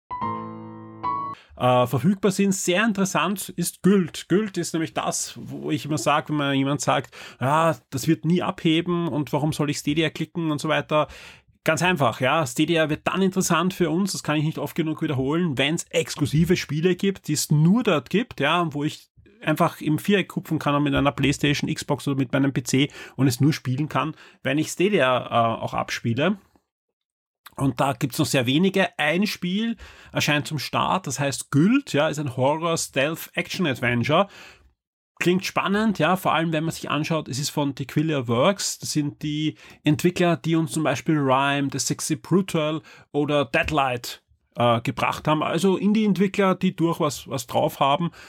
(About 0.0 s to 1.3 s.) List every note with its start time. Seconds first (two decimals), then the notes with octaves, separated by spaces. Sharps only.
0.11 B5
0.21 A2 E3 A3 A#5 C6
1.04 B5 C#6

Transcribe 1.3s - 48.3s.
äh, verfügbar sind. Sehr interessant ist Gült. Gült ist nämlich das, wo ich immer sage, wenn man jemand sagt, ja, das wird nie abheben und warum soll ich Stadia klicken und so weiter. Ganz einfach, ja. Stadia wird dann interessant für uns, das kann ich nicht oft genug wiederholen, wenn es exklusive Spiele gibt, die es nur dort gibt, ja, wo ich einfach im Viereck kupfen kann mit einer Playstation, Xbox oder mit meinem PC und es nur spielen kann, wenn ich Stadia äh, auch abspiele. Und da gibt's noch sehr wenige. Ein Spiel erscheint zum Start, das heißt Gült, ja, ist ein Horror Stealth Action Adventure. Klingt spannend, ja, vor allem wenn man sich anschaut, es ist von Tequila Works. Das sind die Entwickler, die uns zum Beispiel Rhyme, The Sexy Brutal oder Deadlight äh, gebracht haben. Also Indie-Entwickler, die durchaus was drauf haben.